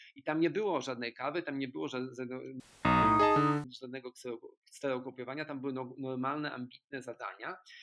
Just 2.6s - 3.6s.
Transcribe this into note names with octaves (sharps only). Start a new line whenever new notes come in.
B1 D#4
A2
G#4 D#5 A5
D3